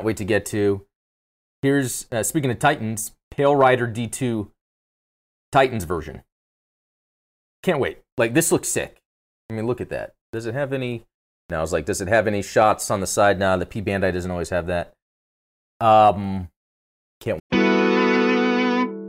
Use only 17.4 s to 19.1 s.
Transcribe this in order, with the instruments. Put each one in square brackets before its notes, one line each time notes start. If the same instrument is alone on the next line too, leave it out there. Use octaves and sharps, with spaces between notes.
[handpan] G3 E4 [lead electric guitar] B3 [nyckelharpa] F#4 A4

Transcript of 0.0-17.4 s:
wait to get to. Here's, uh, speaking of Titans, Pale Rider D2 Titans version. Can't wait. Like, this looks sick. I mean, look at that. Does it have any... No, I was like, does it have any shots on the side? Nah, the P Bandai doesn't always have that. Um, can't